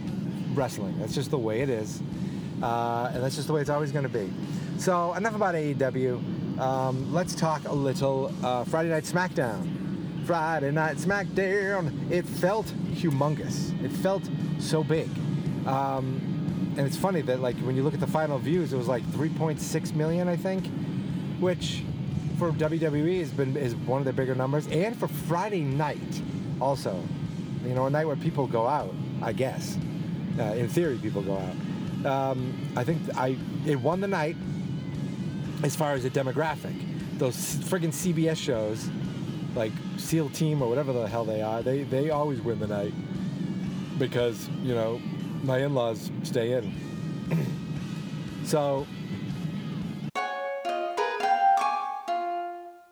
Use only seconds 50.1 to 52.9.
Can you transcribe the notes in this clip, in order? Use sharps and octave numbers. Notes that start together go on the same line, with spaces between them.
C#5 F#5 G#5
F4 D#5
G#4 A#4 B4 B5
F5 G5
G#5 C#6 D6
F4